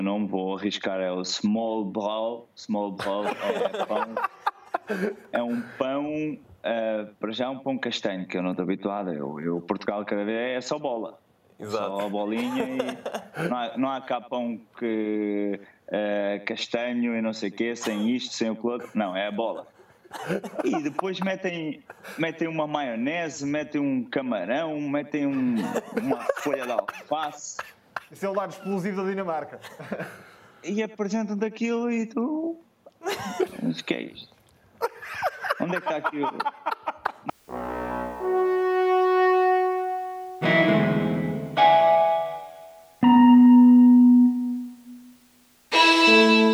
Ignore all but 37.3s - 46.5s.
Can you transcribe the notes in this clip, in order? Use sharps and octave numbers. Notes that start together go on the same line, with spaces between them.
B1
F#4
E3 F#3 A#3 D#4 E4
E2 D3 G#3 A3 C4
B4 D5 E5 F#5 G#5
B3 A#5
E4
A3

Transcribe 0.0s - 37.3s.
nome, vou arriscar, é o Small Brawl. Small Brawl é pão. É um pão Uh, para já um pão castanho, que eu não estou habituado. Eu, eu Portugal cada vez é só bola. Exato. Só a bolinha e não há, não há cá pão que, uh, castanho e não sei o quê, sem isto, sem o outro. Não, é a bola. E depois metem, metem uma maionese, metem um camarão, metem um, uma folha de alface Esse é o lado explosivo da Dinamarca. e apresentam daquilo e tu. Mas que é isto? Onde é que está aqui o,